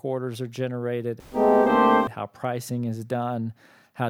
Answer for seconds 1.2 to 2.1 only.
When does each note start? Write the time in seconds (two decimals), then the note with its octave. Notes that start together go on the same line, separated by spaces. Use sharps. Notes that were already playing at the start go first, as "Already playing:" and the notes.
1.34 G#3 A3 B3 C4 D#4 G4
1.64 D3 A3 A#3 C4 G4 C5